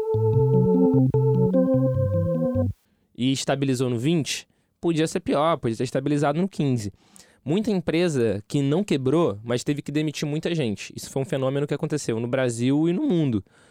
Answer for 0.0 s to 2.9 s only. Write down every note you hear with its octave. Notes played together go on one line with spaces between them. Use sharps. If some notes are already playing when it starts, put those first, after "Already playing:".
Already playing: A4
A2
C3
F#3
C4
C3
C3 A4
F#3
C4 C5
C3
G2
E3
B3
G2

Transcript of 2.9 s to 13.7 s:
E estabilizou no 20? Podia ser pior, podia ter estabilizado no 15. Muita empresa que não quebrou, mas teve que demitir muita gente. Isso foi um fenômeno que aconteceu no Brasil e no mundo.